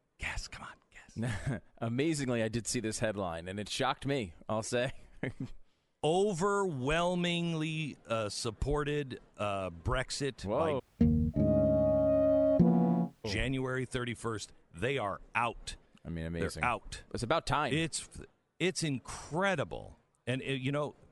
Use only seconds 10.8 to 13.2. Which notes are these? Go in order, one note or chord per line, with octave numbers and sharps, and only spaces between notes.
F#1 D#2 A#3
D2 G#2 C#4 D#5
C#3 E3 F3 A#3 B3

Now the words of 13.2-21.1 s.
by January 31st. They are out. I mean, amazing. They're out. It's about time. It's it's incredible, and uh, you know